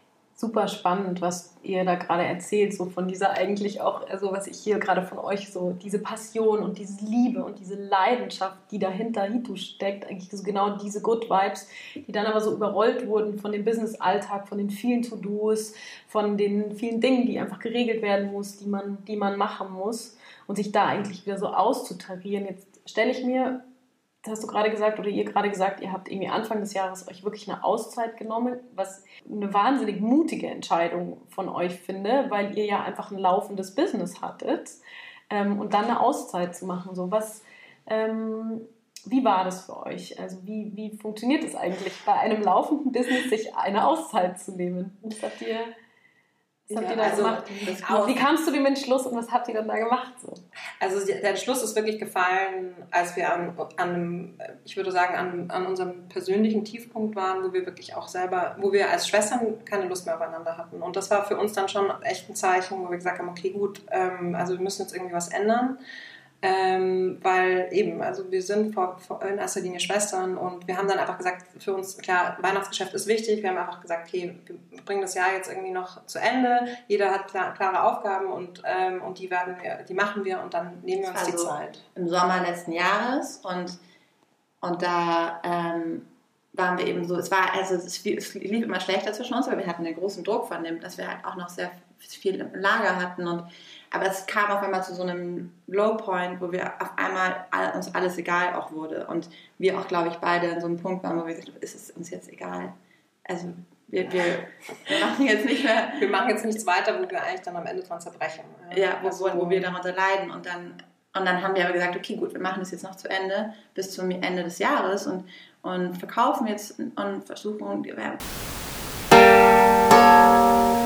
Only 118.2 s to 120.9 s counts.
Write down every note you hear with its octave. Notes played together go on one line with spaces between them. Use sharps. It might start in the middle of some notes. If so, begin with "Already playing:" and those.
G3 A#3 G4 A4
A#3 A4 C#5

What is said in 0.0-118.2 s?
super spannend, was ihr da gerade erzählt, so von dieser eigentlich auch, also was ich hier gerade von euch so, diese Passion und diese Liebe und diese Leidenschaft, die dahinter Hitu steckt, eigentlich so genau diese Good Vibes, die dann aber so überrollt wurden von dem Business-Alltag, von den vielen To-Dos, von den vielen Dingen, die einfach geregelt werden muss, die man, die man machen muss und sich da eigentlich wieder so auszutarieren. Jetzt stelle ich mir hast du gerade gesagt oder ihr gerade gesagt, ihr habt irgendwie Anfang des Jahres euch wirklich eine Auszeit genommen, was eine wahnsinnig mutige Entscheidung von euch finde, weil ihr ja einfach ein laufendes Business hattet ähm, und dann eine Auszeit zu machen. So was, ähm, wie war das für euch? Also wie, wie funktioniert es eigentlich bei einem laufenden Business, sich eine Auszeit zu nehmen? Was habt ihr was habt ihr da also, gemacht? Wie kamst du dem Entschluss und was habt ihr dann da gemacht? So? Also der Entschluss ist wirklich gefallen, als wir an, an einem, ich würde sagen, an, an unserem persönlichen Tiefpunkt waren, wo wir wirklich auch selber, wo wir als Schwestern keine Lust mehr aufeinander hatten. Und das war für uns dann schon echt ein Zeichen, wo wir gesagt haben, okay, gut, ähm, also wir müssen jetzt irgendwie was ändern. Ähm, weil eben, also wir sind vor, vor in erster Linie Schwestern und wir haben dann einfach gesagt, für uns, klar, Weihnachtsgeschäft ist wichtig. Wir haben einfach gesagt, okay, wir bringen das Jahr jetzt irgendwie noch zu Ende. Jeder hat klar, klare Aufgaben und, ähm, und die werden wir, die machen wir und dann nehmen wir uns die Zeit. Im Sommer letzten Jahres und, und da ähm, waren wir eben so, es war, also es, es lief immer schlechter zwischen uns, weil wir hatten den großen Druck von dem, dass wir halt auch noch sehr viel im Lager hatten und aber es kam auf einmal zu so einem Low Point, wo wir auf einmal all, uns alles egal auch wurde. Und wir auch, glaube ich, beide in so einem Punkt waren, wo wir gesagt haben, ist es uns jetzt egal? Also wir, wir, machen jetzt nicht mehr. Wir machen jetzt nichts weiter, wo wir eigentlich dann am Ende dran zerbrechen. Ja, wo, also, wo wir darunter leiden. Und dann, und dann haben wir aber gesagt, okay, gut, wir machen das jetzt noch zu Ende, bis zum Ende des Jahres und, und verkaufen jetzt und versuchen,